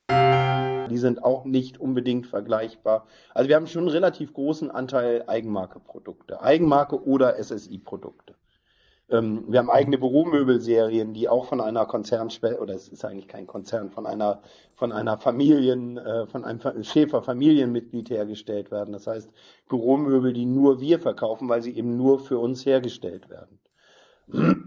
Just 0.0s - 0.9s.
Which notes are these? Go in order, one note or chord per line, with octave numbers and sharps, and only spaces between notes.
C3 F5
G5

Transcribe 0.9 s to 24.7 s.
die sind auch nicht unbedingt vergleichbar. Also wir haben schon einen relativ großen Anteil Eigenmarke-Produkte, Eigenmarke oder SSI-Produkte. Ähm, wir haben eigene Büromöbelserien, die auch von einer Konzernschwester, oder es ist eigentlich kein Konzern, von einer, von einer Familien, äh, von einem Schäfer-Familienmitglied hergestellt werden. Das heißt, Büromöbel, die nur wir verkaufen, weil sie eben nur für uns hergestellt werden.